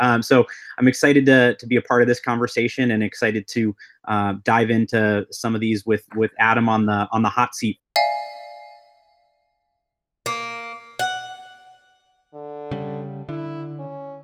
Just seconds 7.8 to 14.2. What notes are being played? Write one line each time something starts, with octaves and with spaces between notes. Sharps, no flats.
D5 E5 F5 G#5
A#3
F#5
D3
C#3 G3
D3 E4
C#4